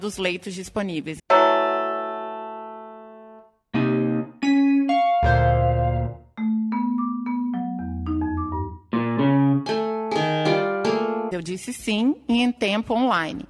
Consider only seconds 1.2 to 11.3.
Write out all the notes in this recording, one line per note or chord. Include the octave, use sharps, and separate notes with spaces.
E3 F#3 A3
C3 A#3 D#4
C#4 B6 D#7
F5 C#6
D2 A#2 C5
A3
B3
D6
B3
F#3
E2
D#4
F2
D6
G2
A#2
C#3
A3 G#5
D#3 G#4
G3 F4 D5
A3 A#3 G#4